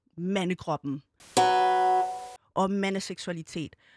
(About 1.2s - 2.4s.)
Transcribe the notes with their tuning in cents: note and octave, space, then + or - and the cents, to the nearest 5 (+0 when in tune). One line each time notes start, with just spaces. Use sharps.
F#3 +0 B4 +0